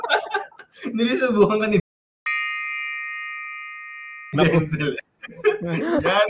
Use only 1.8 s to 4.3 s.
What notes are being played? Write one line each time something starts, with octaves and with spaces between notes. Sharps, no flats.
D#6 A#6 C7 D7 D#7